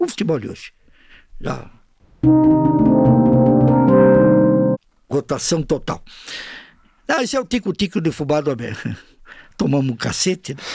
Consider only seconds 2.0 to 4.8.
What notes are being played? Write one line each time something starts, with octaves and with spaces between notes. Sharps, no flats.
C3 D#4
D#4
D#3
D4
A3
C4
C3 A#3
C4
C3
D4
C3
A#4
G3 C5
D#3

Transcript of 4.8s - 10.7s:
rotação total. Não, isso é o tico-tico de fubá do América. Tomamos um cacete, né?